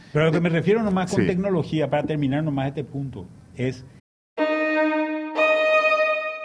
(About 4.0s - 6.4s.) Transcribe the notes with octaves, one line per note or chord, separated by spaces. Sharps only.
D#4
D#5 D#6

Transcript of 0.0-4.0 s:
Pero a lo que me refiero nomás con Sí. tecnología, para terminar nomás este punto, es,